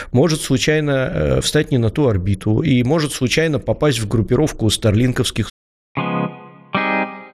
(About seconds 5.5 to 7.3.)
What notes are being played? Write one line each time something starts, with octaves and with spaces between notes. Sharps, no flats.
C#3 F3 G#3 B3
G3 C4 D#4 G#4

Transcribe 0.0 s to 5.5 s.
может случайно э, встать не на ту орбиту и может случайно попасть в группировку старлинковских